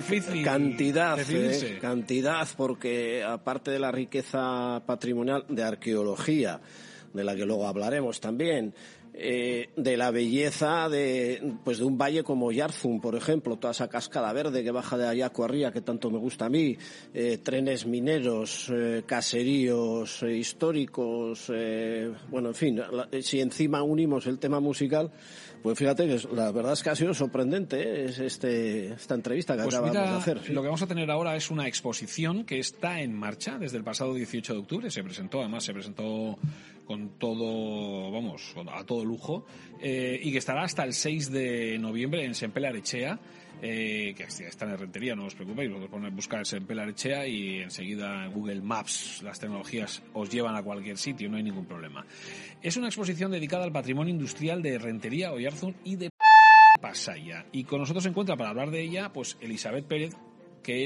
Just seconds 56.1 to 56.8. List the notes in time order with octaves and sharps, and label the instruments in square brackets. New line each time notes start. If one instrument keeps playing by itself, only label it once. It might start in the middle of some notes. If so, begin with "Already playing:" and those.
[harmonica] A5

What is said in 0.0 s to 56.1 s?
difícil, cantidad, eh, cantidad, porque aparte de la riqueza patrimonial de arqueología, de la que luego hablaremos también, eh, de la belleza de pues de un valle como Yarzun, por ejemplo, toda esa cascada verde que baja de Ayaco arriba, que tanto me gusta a mí, eh, trenes mineros, eh, caseríos eh, históricos, eh, bueno, en fin, la, si encima unimos el tema musical, pues fíjate que la verdad es que ha sido sorprendente es este, esta entrevista que pues acabamos mira, de hacer. Lo que vamos a tener ahora es una exposición que está en marcha desde el pasado 18 de octubre. Se presentó, además, se presentó vamos, a todo lujo, eh, y que estará hasta el 6 de noviembre en Sempela Arechea, eh, que está en Rentería, no os preocupéis, lo ponéis buscar Sempela Arechea y enseguida Google Maps, las tecnologías os llevan a cualquier sitio, no hay ningún problema. Es una exposición dedicada al patrimonio industrial de Rentería, Oyarzún y de